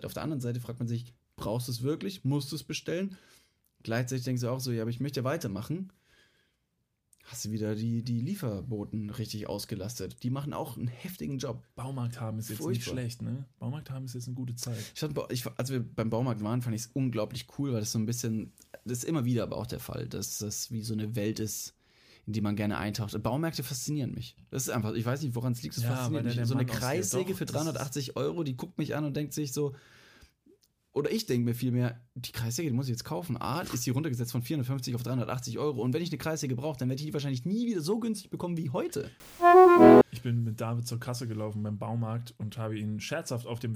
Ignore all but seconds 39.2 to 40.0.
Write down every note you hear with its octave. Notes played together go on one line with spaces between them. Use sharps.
F4
F#4
F4
B2 G#3 B3 E4